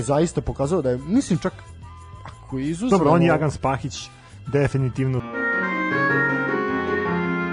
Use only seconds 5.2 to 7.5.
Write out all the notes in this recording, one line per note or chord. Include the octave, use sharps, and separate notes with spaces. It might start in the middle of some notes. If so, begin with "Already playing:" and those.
Already playing: A#2
C4 A#4
F#3
C5
D#4
C#3 C#5
C#3 A#4
C4 A#4
G#3 F#4
F2
G#3
F3 F4
F2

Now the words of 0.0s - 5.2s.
zaista pokazao da je, mislim čak ako izuzmemo... Dobro, on i Jagan Spahić definitivno